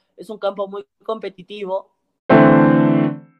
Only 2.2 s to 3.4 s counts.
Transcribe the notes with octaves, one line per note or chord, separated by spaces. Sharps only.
D3 E3 A3 C4 C5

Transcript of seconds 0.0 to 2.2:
es un campo muy competitivo,